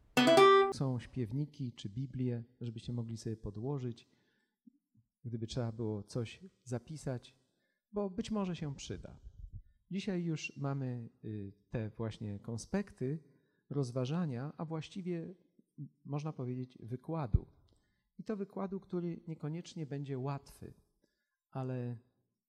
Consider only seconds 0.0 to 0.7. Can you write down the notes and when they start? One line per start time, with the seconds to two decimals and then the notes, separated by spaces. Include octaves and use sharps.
0.17 B3
0.27 E4
0.37 G4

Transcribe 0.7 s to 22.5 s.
są śpiewniki czy Biblię, żebyście mogli sobie podłożyć. Gdyby trzeba było coś zapisać, bo być może się przyda. Dzisiaj już mamy y, te właśnie konspekty, rozważania, a właściwie można powiedzieć wykładu. I to wykładu, który niekoniecznie będzie łatwy, ale